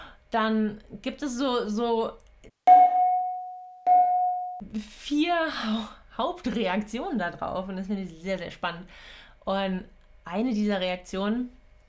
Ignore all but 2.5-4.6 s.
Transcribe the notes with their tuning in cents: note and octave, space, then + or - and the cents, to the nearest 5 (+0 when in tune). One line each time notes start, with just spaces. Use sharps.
F#5 -20
F#5 -35